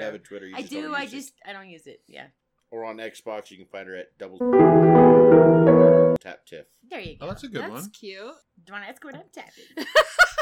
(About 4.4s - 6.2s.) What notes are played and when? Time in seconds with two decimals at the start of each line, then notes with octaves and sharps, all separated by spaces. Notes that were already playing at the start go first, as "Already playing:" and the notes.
Already playing: B3
4.53 G4
4.59 E3 G#4
4.83 G4
4.95 B3 G#4
5.07 G4
5.31 E3 A#4
5.67 B3 C#5